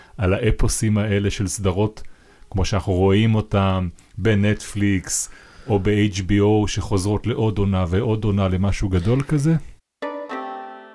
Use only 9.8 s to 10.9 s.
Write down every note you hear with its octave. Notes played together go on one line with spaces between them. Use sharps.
D4 D#4 B4 D5
A3 C4 G4